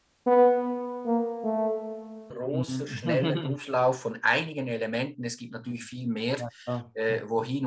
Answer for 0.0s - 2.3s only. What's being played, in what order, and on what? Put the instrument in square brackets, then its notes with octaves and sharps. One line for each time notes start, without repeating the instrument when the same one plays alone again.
[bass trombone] B3
A#3
A3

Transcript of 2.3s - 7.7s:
großer, schneller Durchlauf von einigen Elementen. Es gibt natürlich viel mehr, äh, wohin